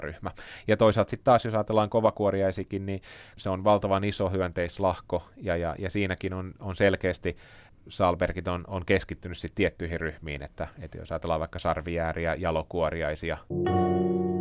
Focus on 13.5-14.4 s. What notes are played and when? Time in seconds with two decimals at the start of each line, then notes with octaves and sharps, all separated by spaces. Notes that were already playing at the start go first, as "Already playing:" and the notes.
Already playing: F#2 D3 F3
13.66 F#2 F#4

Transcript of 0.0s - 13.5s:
ryhmä. Ja toisaalta sitten taas, jos ajatellaan kovakuoriaisikin, niin se on valtavan iso hyönteislahko, ja, ja, ja siinäkin on, on selkeästi Salbergit on, on keskittynyt sitten tiettyihin ryhmiin, että, että jos ajatellaan vaikka sarvijääriä, jalokuoriaisia,